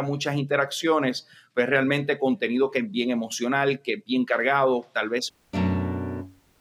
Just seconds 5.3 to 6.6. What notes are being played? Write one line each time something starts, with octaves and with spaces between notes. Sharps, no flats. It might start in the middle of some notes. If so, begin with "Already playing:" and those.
F#2 B2 A3 D4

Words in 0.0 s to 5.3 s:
muchas interacciones, pues realmente contenido que es bien emocional, que es bien cargado, tal vez